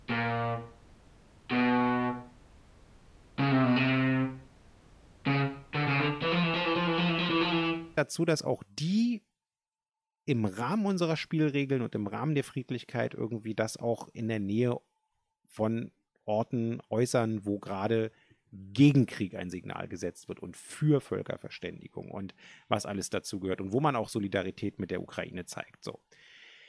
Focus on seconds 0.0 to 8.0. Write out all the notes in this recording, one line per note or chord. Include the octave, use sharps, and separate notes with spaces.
A#2
B2
C#3
C3
B2
C3
C#3
D3
C#3
D3
E3
F3
E3
F3
E3
F3
E3
F3
E3
F3
E3
F3
E3